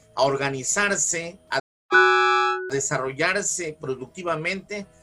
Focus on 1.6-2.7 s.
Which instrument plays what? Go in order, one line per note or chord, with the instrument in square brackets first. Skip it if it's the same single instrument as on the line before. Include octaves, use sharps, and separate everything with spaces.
[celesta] F#4 F#6 [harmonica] G#5 D6 E6